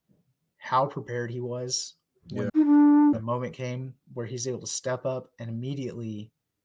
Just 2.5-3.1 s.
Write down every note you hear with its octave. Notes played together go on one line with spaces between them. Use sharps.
D#4
D4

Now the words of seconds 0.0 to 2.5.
how prepared he was when Yeah.